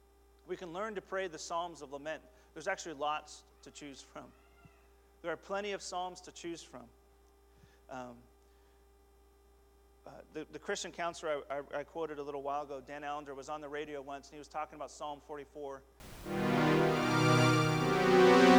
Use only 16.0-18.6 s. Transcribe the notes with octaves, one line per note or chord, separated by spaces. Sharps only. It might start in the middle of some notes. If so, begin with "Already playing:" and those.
B2 D#3 G3 B3 F4
B2 D#3 D6 F6
F#3 B3 C4 F#4 G4